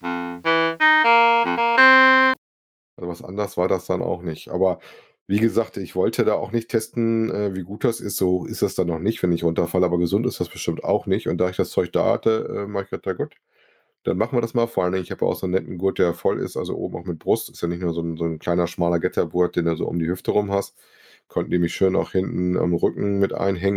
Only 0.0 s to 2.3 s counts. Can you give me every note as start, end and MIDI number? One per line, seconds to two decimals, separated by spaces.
0.03 0.35 41
0.45 0.68 52
0.80 0.99 63
1.04 1.44 58
1.45 1.54 41
1.57 1.77 58
1.77 2.31 60